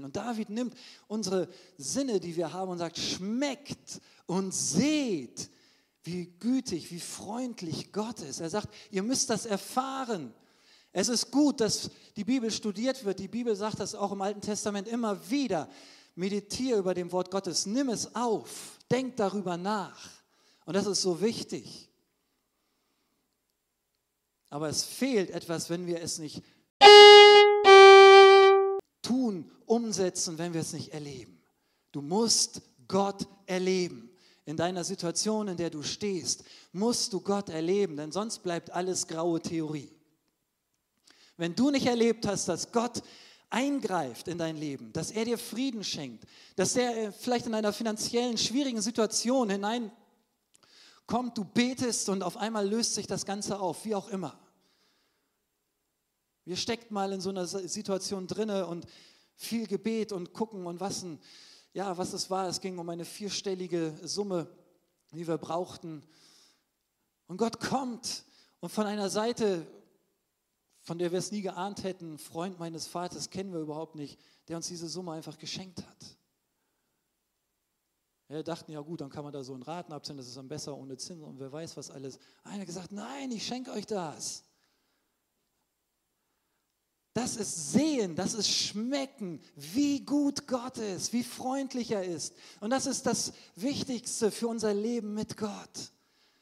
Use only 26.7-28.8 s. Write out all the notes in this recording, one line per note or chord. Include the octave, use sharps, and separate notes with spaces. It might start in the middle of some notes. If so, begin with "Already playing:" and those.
G#4
G4